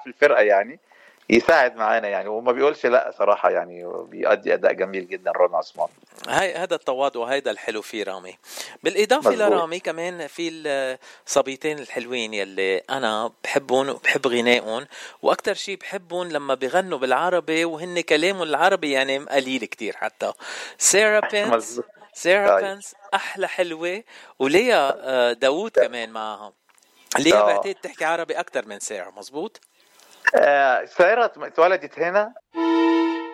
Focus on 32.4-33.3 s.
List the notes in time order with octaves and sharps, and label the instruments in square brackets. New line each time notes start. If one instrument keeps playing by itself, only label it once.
[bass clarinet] E4 [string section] A4 A#4